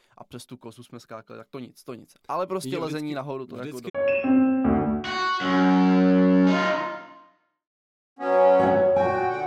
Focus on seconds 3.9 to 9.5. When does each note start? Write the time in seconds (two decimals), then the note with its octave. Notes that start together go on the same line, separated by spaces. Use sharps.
3.94 C#5
4.08 E7
4.24 C4
4.64 D2
5.05 F#4
5.41 F#2
6.47 D#4 F4
8.19 F#3 B3 C#4
8.59 C#5 E5 F#5
8.96 A#2 F#4 G5 G#5
9.30 D3 F#5 G5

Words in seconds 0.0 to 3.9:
A přes tu kozu jsme skákali, tak to nic, to nic. Ale prostě Jo, lezení vždycky- nahoru, to Vždycky, jako do...